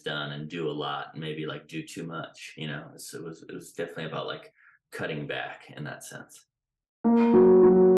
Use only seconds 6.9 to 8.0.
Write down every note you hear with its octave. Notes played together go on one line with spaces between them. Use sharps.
A#3
F#3
F#3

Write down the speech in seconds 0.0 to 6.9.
done and do a lot and maybe like do too much you know? So it was it was definitely about like cutting back in that sense